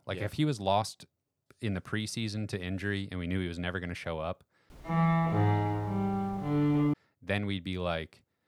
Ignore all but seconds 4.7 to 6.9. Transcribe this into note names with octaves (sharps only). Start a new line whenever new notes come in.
E3
G#2
G3
D3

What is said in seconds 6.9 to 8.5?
then we'd be like,